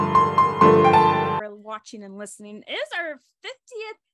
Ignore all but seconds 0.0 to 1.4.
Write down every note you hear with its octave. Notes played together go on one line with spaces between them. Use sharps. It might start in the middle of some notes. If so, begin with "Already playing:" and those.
Already playing: G2 D3 F3 A3 C6
C6
C6
G2 D3 F3 A3 C6
G5
A5